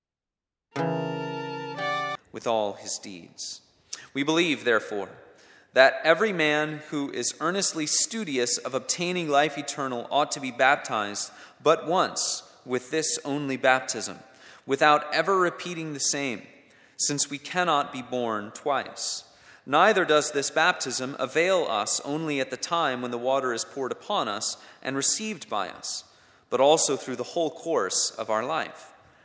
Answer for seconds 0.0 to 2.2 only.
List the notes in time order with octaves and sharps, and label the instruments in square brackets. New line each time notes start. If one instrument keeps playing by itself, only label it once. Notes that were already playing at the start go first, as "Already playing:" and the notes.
[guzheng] C#3 E3 [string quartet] A#4 A5
[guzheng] G4 [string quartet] D5 F#5 D6